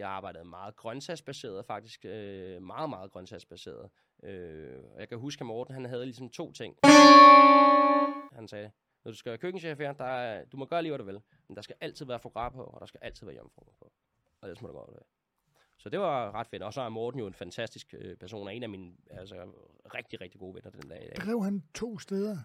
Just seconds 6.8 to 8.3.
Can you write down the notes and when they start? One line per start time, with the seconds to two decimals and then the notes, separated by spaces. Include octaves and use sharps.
6.84 C#4 D4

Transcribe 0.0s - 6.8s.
Jeg arbejdede meget grøntsagsbaseret, faktisk øh, meget, meget grøntsagsbaseret. Øh, jeg kan huske, at Morten han havde ligesom to ting.